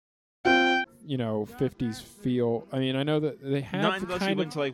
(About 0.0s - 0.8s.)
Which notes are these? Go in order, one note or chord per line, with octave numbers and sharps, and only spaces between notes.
C4 F4 G5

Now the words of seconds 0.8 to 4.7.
you know 50s feel. I mean, I know that they have Not the unless you went of to like